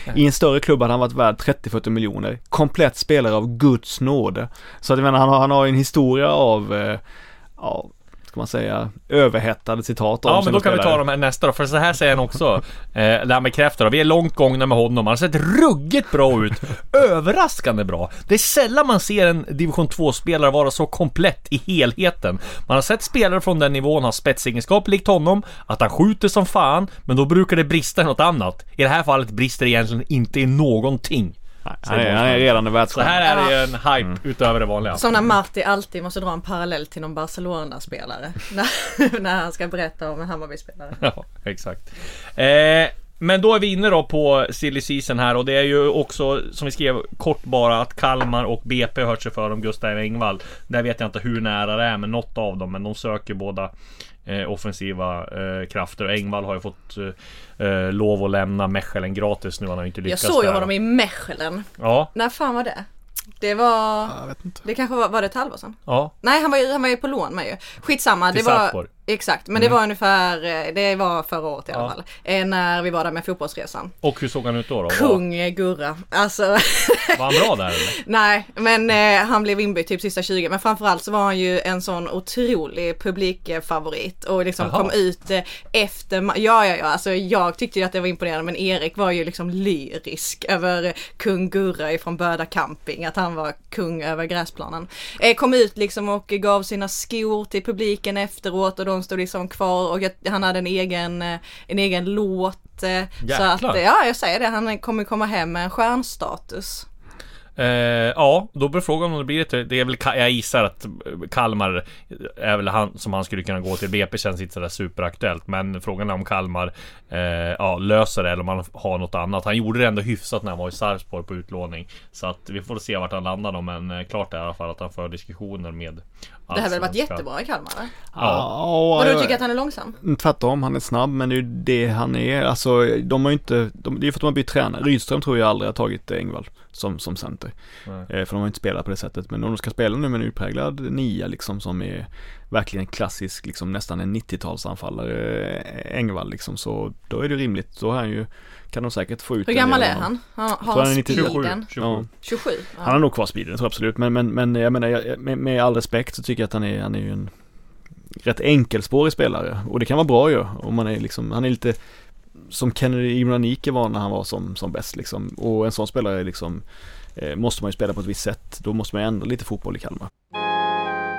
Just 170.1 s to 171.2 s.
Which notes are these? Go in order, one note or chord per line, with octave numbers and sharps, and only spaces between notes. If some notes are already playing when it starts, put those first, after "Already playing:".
G2 F3 G#3 G#5
G5